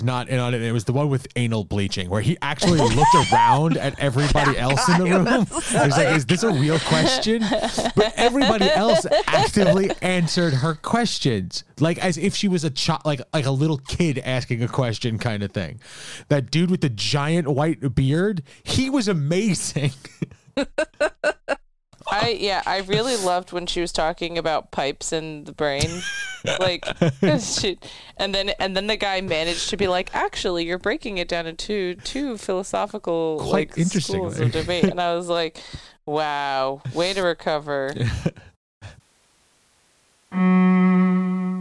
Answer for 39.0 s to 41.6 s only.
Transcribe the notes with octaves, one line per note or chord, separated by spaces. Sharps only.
F#3